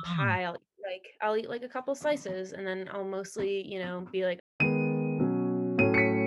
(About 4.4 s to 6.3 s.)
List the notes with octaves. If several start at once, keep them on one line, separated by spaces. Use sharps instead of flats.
D#3 G#3 B3 D#7
B2 F#3 C#4
A2 F#3 A3 C#4 D#7
C#7
B6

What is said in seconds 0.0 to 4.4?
pie. Like I'll eat like a couple slices and then I'll mostly, you know, be like,